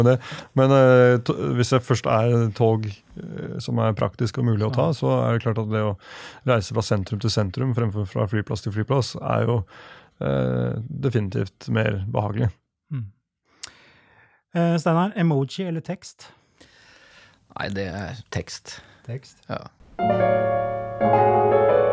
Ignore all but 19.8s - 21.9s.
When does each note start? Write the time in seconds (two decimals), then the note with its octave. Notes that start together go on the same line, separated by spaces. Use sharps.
19.99 A2 F#3 F5
20.10 D5
20.20 C#5 F5
21.01 A2 G#3 C#5 F5
21.13 G#4
21.18 F#4
21.35 G#4
21.51 A4 C#5
21.69 B4 D5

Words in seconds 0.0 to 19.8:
det. Men uh, to, hvis det først er tog uh, som er praktisk og mulig å ta, så er det klart at det å reise fra sentrum til sentrum fremfor fra flyplass til flyplass, er jo uh, definitivt mer behagelig. Mm. Steinar, emoji eller tekst? Nei, det er tekst. Tekst? Ja.